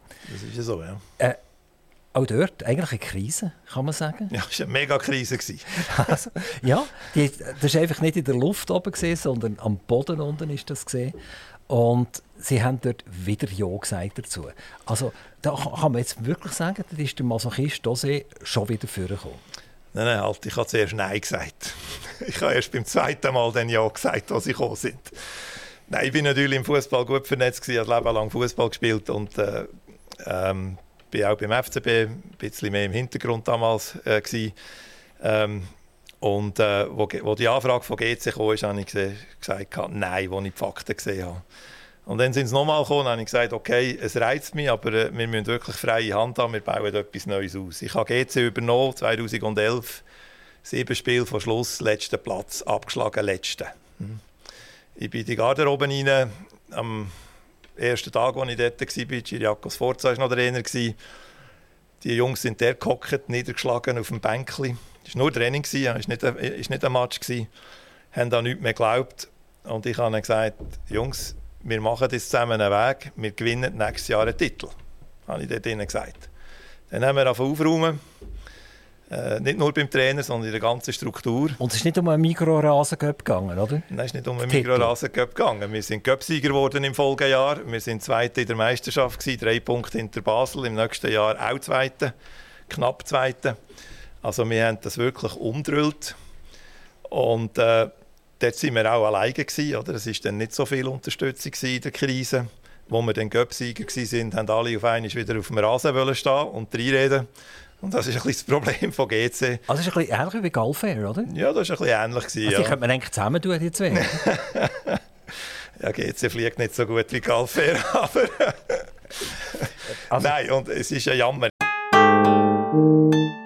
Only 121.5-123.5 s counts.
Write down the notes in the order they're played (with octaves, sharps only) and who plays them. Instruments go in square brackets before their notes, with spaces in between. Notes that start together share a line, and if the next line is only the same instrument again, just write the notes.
[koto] G#4
[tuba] G#2 [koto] A3 G4
[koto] G3
[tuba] D#3
[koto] A5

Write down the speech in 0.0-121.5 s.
Das ist ja so, ja. Äh, auch dort eigentlich eine Krise, kann man sagen. Ja, es war eine mega Krise. also, ja, die, das war einfach nicht in der Luft oben, gewesen, sondern am Boden unten ist das gesehen. Und sie haben dort wieder Ja gesagt dazu. Also da kann man jetzt wirklich sagen, da ist der Masochist Dose schon wieder vorgekommen. Nein, nein, halt, ich habe zuerst Nein gesagt. Ich habe erst beim zweiten Mal dann Ja gesagt, als sie gekommen sind. Nein, ich bin natürlich im Fußball gut vernetzt, ich habe Leben lang Fußball gespielt und äh, ähm, war auch beim FCB ein bisschen mehr im Hintergrund damals. Äh, ähm, und äh, wo, wo, die Anfrage von GC kam, habe ich gesagt, nein, als ich die Fakten gesehen habe. Und dann sind sie nochmal gekommen und habe ich gesagt, okay, es reizt mich, aber äh, wir müssen wirklich freie Hand haben, wir bauen etwas Neues aus. Ich habe GC übernommen, 2011, sieben Spiele vor Schluss, letzter Platz, abgeschlagen, letzter. Hm. Ich bin in die Garderobe rein, am ersten Tag, als ich dort war, Giriakos Forza war noch Trainer. Die Jungs sind der gehockt, niedergeschlagen auf dem Bänkchen. Es war nur Training, es war nicht, ein, nicht ein Match. Haben an nichts mehr geglaubt. Und ich habe gesagt, Jungs, wir machen das zusammen einen Weg, wir gewinnen nächstes Jahr einen Titel. Habe ich dort ihnen gesagt. Dann haben wir aufräumen. Äh, nicht nur beim Trainer, sondern in der ganzen Struktur. Und es ist nicht um einen Mikrorasencup gegangen, oder? Nein, es ist nicht um einen Mikrorasencup gegangen. Wir sind Cupsieger geworden im Folgejahr. Wir sind Zweite in der Meisterschaft gewesen, drei Punkte hinter Basel. Im nächsten Jahr auch Zweite, knapp Zweite. Also wir haben das wirklich umdrüllt. Und äh, dort waren wir auch alleine gewesen, oder? Es war dann nicht so viel Unterstützung in der Krise. Wo wir dann Göpsieger waren, haben alle auf einmal wieder auf dem Rasen stehen und reinreden. Und das ist ein bisschen das Problem von GC. Also das ist ein bisschen ähnlich wie Galfair, oder? Ja, das war ein bisschen ähnlich. Gewesen, also ja. könnte man eigentlich zusammen tun, die zwei. ja, GC fliegt nicht so gut wie Galfair, aber... Also, Nein, und es ist ein Jammer.